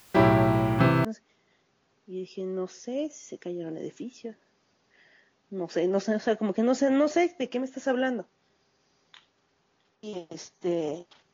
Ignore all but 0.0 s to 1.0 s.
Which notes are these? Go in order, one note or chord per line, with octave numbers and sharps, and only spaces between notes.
B1 A2 F#3 E4 G4
C3 E3